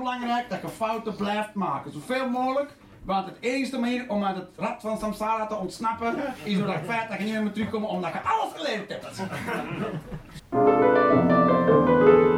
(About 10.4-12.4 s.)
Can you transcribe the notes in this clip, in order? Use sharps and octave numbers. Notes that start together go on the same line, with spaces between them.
C3 G#3 D4 F4
A4
B4
D5
F2 C3 E3 B3 E5
D5
C5
E2 D3 A3 C5
B4
G#4
A4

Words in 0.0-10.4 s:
belangrijk dat je fouten blijft maken. Zoveel mogelijk. Want het enige manier om uit het rad van samsara te ontsnappen, is door het feit dat je niet meer moet terugkomen omdat je alles geleerd hebt. Dus